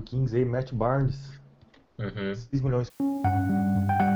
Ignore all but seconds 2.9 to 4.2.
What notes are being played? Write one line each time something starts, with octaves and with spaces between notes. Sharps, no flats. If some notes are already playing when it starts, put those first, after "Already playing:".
C#4
G2 F#5
G3
G2
G5
G3 F#5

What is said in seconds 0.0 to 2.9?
Kings aí, Matt Barnes. Uhum. 6 milhões